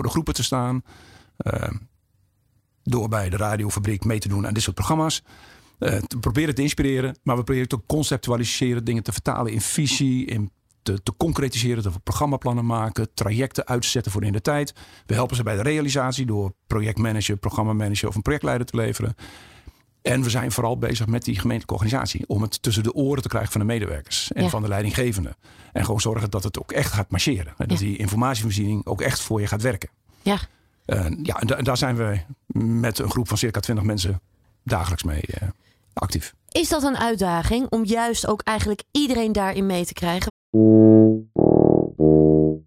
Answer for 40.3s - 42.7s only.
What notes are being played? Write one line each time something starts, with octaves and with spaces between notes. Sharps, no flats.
A2
D#1
D#2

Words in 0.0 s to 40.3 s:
de groepen te staan. Uh, door bij de radiofabriek mee te doen aan dit soort programma's. Uh, te proberen te inspireren, maar we proberen te conceptualiseren, dingen te vertalen in visie, in te, te concretiseren, dat we programmaplannen maken, trajecten uitzetten voor in de tijd. We helpen ze bij de realisatie door projectmanager, programmamanager of een projectleider te leveren. En we zijn vooral bezig met die gemeentelijke organisatie. Om het tussen de oren te krijgen van de medewerkers. En Ja. van de leidinggevenden. En gewoon zorgen dat het ook echt gaat marcheren. En dat Ja. die informatievoorziening ook echt voor je gaat werken. Ja. Uh, ja, en, da- en daar zijn we met een groep van circa 20 mensen dagelijks mee eh, actief. Is dat een uitdaging om juist ook eigenlijk iedereen daarin mee te krijgen?